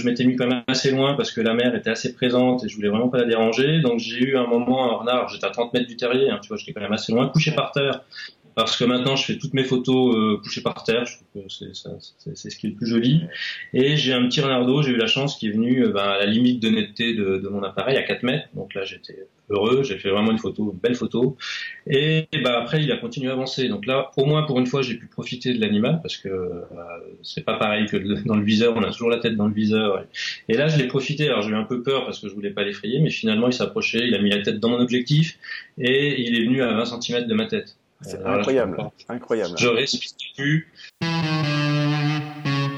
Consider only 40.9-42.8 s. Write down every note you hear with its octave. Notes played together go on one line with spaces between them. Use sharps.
E3
D#3
D3
C#3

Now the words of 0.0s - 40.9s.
je m'étais mis quand même assez loin parce que la mer était assez présente et je voulais vraiment pas la déranger. Donc j'ai eu un moment un renard. J'étais à 30 mètres du terrier, hein, tu vois, j'étais quand même assez loin, couché par terre parce que maintenant je fais toutes mes photos euh, couchées par terre, je trouve que c'est, c'est, ce qui est le plus joli. Et j'ai un petit renardeau, j'ai eu la chance qui est venu euh, ben, à la limite d'honnêteté de, de mon appareil à 4 mètres, donc là j'étais heureux, j'ai fait vraiment une photo, une belle photo. Et, ben, après il a continué à avancer, donc là au moins pour une fois j'ai pu profiter de l'animal parce que euh, c'est pas pareil que dans le viseur, on a toujours la tête dans le viseur. Et, là je l'ai profité, alors j'ai eu un peu peur parce que je voulais pas l'effrayer, mais finalement il s'approchait, il a mis la tête dans mon objectif et il est venu à 20 cm de ma tête. C'est incroyable, incroyable. Je respire plus,